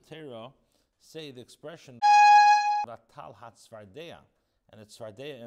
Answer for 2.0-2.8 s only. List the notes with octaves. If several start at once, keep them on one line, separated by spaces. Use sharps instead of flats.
G#5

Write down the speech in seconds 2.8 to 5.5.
Vatal Hatzvardeya and the Tzvardeya